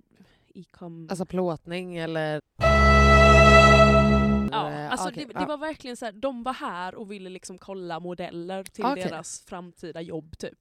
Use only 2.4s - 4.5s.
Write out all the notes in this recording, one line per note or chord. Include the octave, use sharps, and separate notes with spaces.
C#2 E5